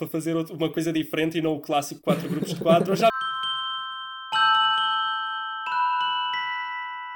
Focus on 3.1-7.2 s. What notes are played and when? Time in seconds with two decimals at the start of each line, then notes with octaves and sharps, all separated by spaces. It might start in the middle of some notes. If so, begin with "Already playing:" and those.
Already playing: C6 E6 G6
3.21 G7
3.43 G7
4.32 A5 E6 G6 F#7
4.55 F#7
4.78 G7
5.66 B5 E7
5.72 F#6
6.01 F#7
6.34 B6